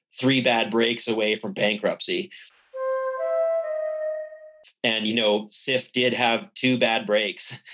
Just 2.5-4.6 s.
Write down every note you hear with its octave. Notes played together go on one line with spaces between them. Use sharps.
C5
E5
D#5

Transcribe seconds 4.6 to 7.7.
And you know CIFF did have two bad breaks.